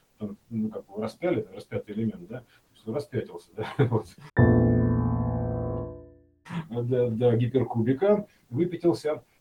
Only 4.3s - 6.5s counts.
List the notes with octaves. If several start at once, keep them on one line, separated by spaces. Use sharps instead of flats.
A#1 E2 A3 A6